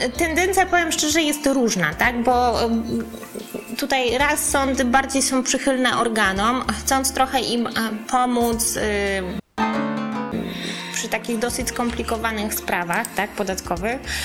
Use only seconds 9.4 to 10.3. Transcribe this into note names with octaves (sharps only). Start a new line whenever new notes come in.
A3 D#4 C5 G5 A5 D#6
D3 C#4 D4 F#4
C4
C#3 B3